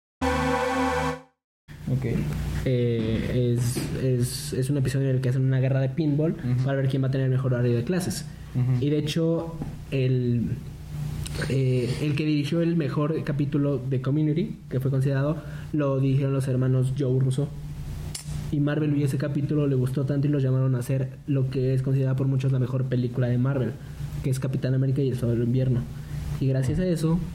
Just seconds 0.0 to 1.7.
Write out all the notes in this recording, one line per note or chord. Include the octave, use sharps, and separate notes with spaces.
D#2 C4 B4 G5 A5 C#6